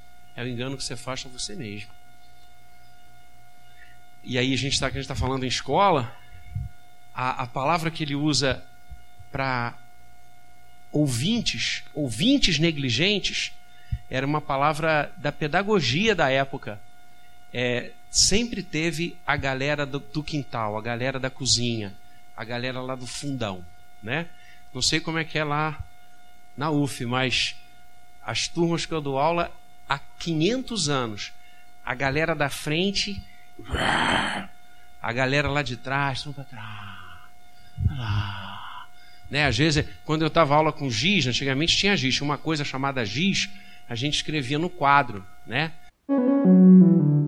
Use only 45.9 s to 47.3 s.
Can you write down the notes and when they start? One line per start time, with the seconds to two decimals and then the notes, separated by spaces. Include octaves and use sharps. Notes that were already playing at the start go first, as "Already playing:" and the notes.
46.09 C#4
46.18 B3
46.28 C#4
46.45 F#3
46.81 E3
47.00 D3